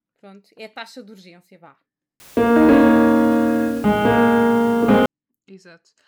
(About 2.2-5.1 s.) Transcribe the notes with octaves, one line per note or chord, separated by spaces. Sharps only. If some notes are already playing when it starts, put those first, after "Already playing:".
A#3
D#4
A#3 C#4
G#3
A#3
A#3
G#3 C4